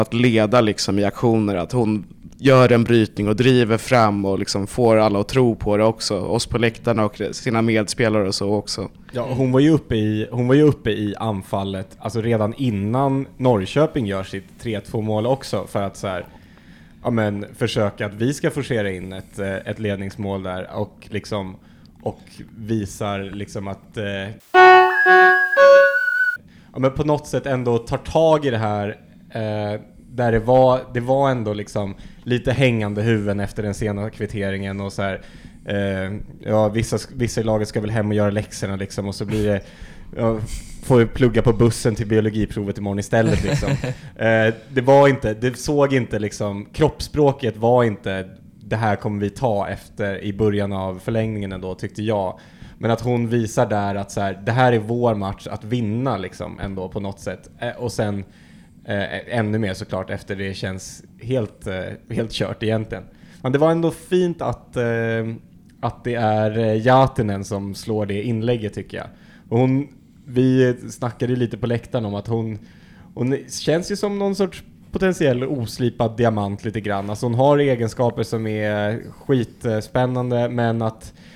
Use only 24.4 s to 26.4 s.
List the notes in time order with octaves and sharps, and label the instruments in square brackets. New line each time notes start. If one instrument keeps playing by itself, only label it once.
[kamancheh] F#4 [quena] A5
[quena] A5
A6
G#6
[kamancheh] F#4
[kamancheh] C#5 [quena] F#6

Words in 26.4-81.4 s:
ja men på något sätt ändå tar tag i det här eh, där det var, det var ändå liksom lite hängande huvuden efter den sena kvitteringen och så här, eh, ja vissa, vissa i laget ska väl hem och göra läxorna liksom och så blir det jag får plugga på bussen till biologiprovet imorgon istället liksom. eh, det var inte, det såg inte liksom, kroppsspråket var inte det här kommer vi ta efter i början av förlängningen ändå tyckte jag. Men att hon visar där att så här, det här är vår match att vinna liksom ändå på något sätt. Eh, och sen eh, ännu mer såklart efter det känns helt, eh, helt kört egentligen. Men det var ändå fint att, eh, att det är eh, Jatinen som slår det inlägget tycker jag. Och hon, vi snackade lite på läktaren om att hon, hon känns ju som någon sorts potentiell oslipad diamant lite grann. Alltså hon har egenskaper som är skitspännande men att